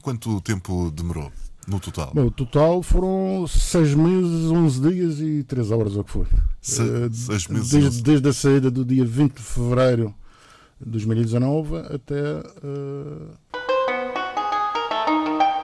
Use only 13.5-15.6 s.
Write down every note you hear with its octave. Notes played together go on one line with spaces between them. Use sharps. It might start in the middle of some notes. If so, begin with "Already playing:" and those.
B4
C5
B3
F#4
G#4
G#4
A#4
A3
D#4
D#3
G5